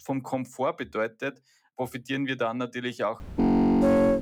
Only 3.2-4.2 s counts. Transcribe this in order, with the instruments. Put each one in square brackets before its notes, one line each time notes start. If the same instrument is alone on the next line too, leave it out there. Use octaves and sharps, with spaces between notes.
[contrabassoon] F#1
[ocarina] C#5